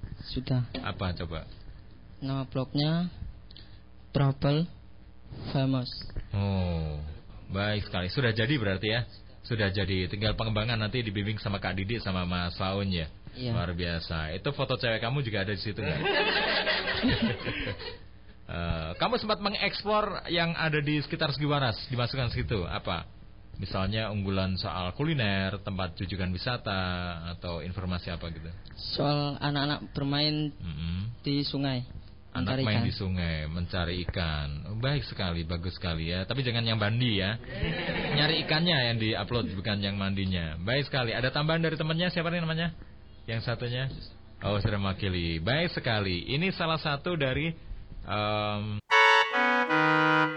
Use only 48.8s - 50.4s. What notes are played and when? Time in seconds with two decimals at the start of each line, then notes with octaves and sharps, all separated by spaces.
48.91 A4 C#5 F#5 A#5 B5
49.32 B3 C#4
49.68 D#3 B4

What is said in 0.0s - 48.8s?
Sudah. Apa coba? Nama blognya Trouble Famous. Oh, baik sekali. Sudah jadi berarti ya? Sudah jadi. Tinggal pengembangan nanti dibimbing sama Kak Didi sama Mas Faun ya. Iya. Luar biasa. Itu foto cewek kamu juga ada di situ nggak? Eh, kamu sempat mengeksplor yang ada di sekitar Segi Waras, dimasukkan situ apa? Misalnya unggulan soal kuliner, tempat jujukan wisata atau informasi apa gitu. Soal anak-anak bermain di sungai. Anak mencari main ikan. di sungai mencari ikan. Baik sekali, bagus sekali ya. Tapi jangan yang mandi ya. Nyari ikannya yang diupload bukan yang mandinya. Baik sekali. Ada tambahan dari temannya siapa nih namanya? Yang satunya? Oh, sudah mewakili. Baik sekali. Ini salah satu dari em,